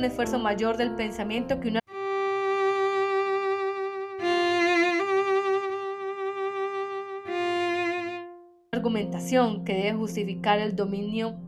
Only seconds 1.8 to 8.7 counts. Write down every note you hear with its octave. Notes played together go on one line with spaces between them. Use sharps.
G4
F4
G4
G4
F4